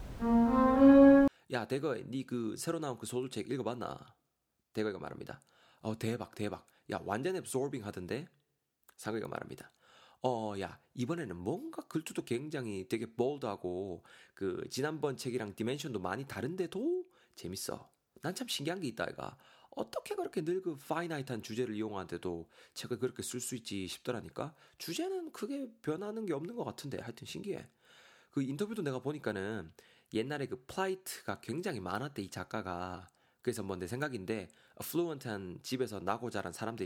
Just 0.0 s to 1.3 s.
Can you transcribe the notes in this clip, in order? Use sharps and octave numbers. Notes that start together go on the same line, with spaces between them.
A#3
C4
C#4